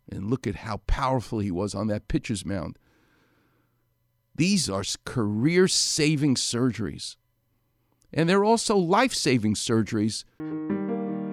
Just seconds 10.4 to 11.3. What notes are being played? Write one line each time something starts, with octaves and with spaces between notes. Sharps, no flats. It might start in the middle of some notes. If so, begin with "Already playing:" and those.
Already playing: D#3
D#3
G3
A#3
D#3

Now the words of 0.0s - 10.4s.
And look at how powerful he was on that pitcher's mound. These are career saving surgeries. And they're also life saving surgeries